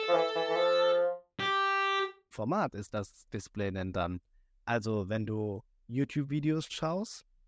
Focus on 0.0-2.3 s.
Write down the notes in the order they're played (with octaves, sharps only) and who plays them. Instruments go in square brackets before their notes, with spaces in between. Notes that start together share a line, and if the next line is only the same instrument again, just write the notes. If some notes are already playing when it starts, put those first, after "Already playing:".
Already playing: [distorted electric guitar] A4
[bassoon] F3
E3
E3
E3
F3
[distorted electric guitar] G4